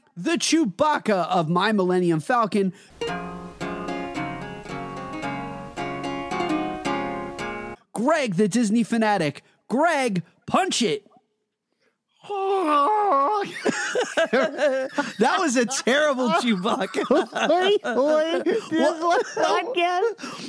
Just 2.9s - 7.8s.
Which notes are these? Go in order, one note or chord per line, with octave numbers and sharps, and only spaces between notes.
A#4
F#2 F3 G#4
F#2 F3 G#3
C#4 F4
F2 C#3 F#3 C4 D#4
G#3
G#3
F2 C#3 F#3 A#3
G#3 C4
D#4
F#2 C#3 G#3 A#3 C#4
F#2 C#3 G#3 C#4 F4
C#4 F4
C3 F3 G#3 F#4
F4
D#4 F#4
C3 F3 G#3 C#4 F4
A#2 G#3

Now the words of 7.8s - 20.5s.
Greg the Disney fanatic. Greg, punch it. that was a terrible Chewbacca. Wait, wait, this What- podcast.